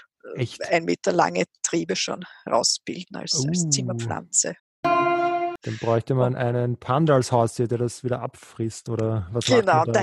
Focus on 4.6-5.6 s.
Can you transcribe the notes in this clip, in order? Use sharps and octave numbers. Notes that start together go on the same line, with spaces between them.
F4